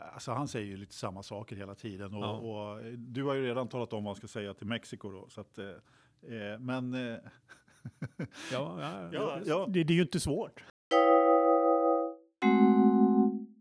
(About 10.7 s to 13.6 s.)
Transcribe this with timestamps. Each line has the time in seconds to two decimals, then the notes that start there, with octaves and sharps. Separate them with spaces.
10.91 E4 B4 C#5 F5 G5 D#6
12.42 G#3 A3 C4 F#4 F#5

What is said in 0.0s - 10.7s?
Alltså han säger ju lite samma saker hela tiden. Och, Ja. och du har ju redan talat om vad han ska säga till Mexiko. Då, så att, eh, eh, men... Eh, Ja, ja, ja, ja, Det, det är ju inte svårt.